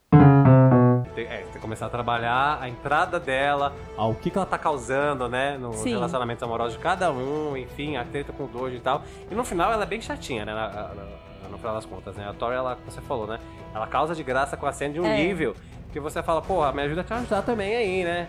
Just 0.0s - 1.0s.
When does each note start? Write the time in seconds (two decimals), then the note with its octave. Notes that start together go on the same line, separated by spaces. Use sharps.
0.12 D3
0.20 C#3
0.45 C3
0.71 B2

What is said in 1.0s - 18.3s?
Tem, é, tem que começar a trabalhar a entrada dela, ao que, que ela tá causando, né? Nos Sim. relacionamentos amorosos de cada um, enfim, a treta com o dojo e tal. E no final ela é bem chatinha, né? No final das contas, né? A Tori, ela, como você falou, né? Ela causa de graça com a cena de um É. nível que você fala, porra, me ajuda a te ajudar também aí, né?